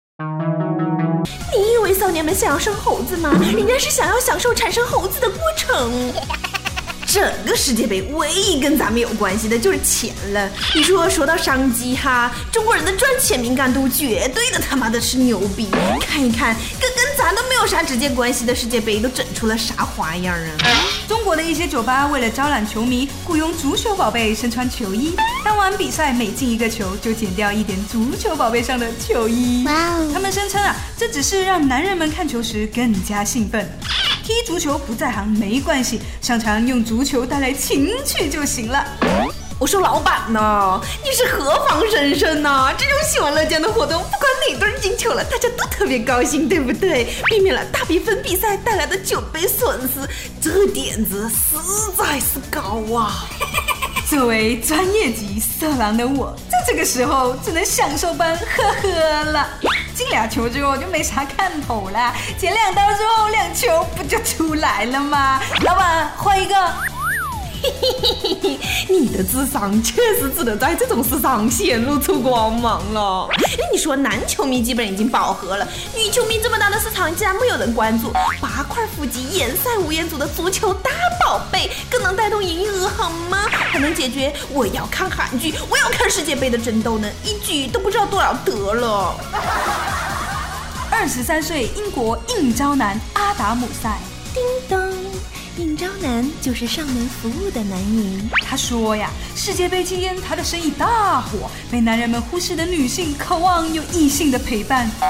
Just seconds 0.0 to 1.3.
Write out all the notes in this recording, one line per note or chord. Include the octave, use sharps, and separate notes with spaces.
D#3
E3
F#3
F#3
E3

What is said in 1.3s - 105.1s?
你以为少年们想要生猴子吗？人家是想要享受产生猴子的过程。整个世界杯唯一跟咱们有关系的就是钱了。你说说到商机哈，中国人的赚钱敏感度绝对的他妈的是牛逼。看一看，跟跟咱都没有啥直接关系的世界杯都整出了啥花样啊！中国的一些酒吧为了招揽球迷，雇佣足球宝贝身穿球衣，当晚比赛每进一个球就剪掉一点足球宝贝上的球衣。哇哦！他们声称啊，这只是让男人们看球时更加兴奋。踢足球不在行没关系，上场用足球带来情趣就行了。我说老板呢，你是何方神圣呢？这种喜闻乐见的活动，不管哪队进球了，大家都特别高兴，对不对？避免了大比分比赛带来的酒杯损失，这点子实在是高啊！作为专业级色狼的我，在这个时候只能享受般呵呵了。进俩球之后就没啥看头了，剪两刀之后两球不就出来了吗？老板换一个。你的智商确实只能在这种事上显露出光芒了。哎，你说男球迷基本已经饱和了，女球迷这么大的市场竟然没有人关注，八块腹肌、颜赛吴彦祖的足球大宝贝，更能带动营业额好吗？还能解决我要看韩剧、我要看世界杯的争斗呢？一举都不知道多少得了。二十三岁英国应招男阿达姆赛，叮当。应招男就是上门服务的男人。他说呀，世界杯期间他的生意大火，被男人们忽视的女性渴望有异性的陪伴。